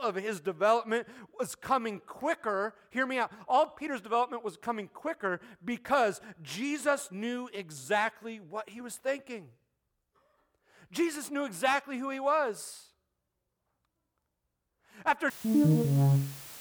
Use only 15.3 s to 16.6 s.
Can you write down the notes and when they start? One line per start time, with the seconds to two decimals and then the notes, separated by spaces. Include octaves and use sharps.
15.44 A3
15.54 D4
15.64 D#3
15.74 A#3
15.84 C#3